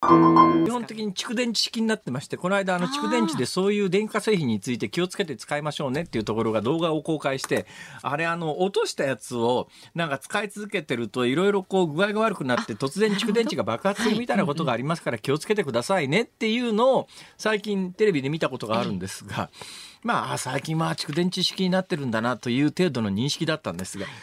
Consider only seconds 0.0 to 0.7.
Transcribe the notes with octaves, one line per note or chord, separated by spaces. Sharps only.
D6
E2 E3 A3 C6
C6
C6
E3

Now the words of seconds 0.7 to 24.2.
基本的に蓄電池式になってまして、この間あの蓄電池でそういう電化製品について気をつけて使いましょうねっていうところが動画を公開して、あれあの、落としたやつを、なんか使い続けてるといろいろこう具合が悪くなって突然蓄電池が爆発するみたいなことがありますから気をつけてくださいねっていうのを最近テレビで見たことがあるんですが、まあ最近は蓄電池式になってるんだなという程度の認識だったんですが